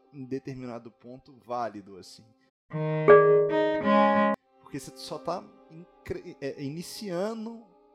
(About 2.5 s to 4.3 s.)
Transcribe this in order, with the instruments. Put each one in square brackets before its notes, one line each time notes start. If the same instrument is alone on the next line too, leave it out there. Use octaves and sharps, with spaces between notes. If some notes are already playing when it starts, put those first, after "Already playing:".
[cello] D#3
[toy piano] G#4 D5
[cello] D#4
G#3 C#4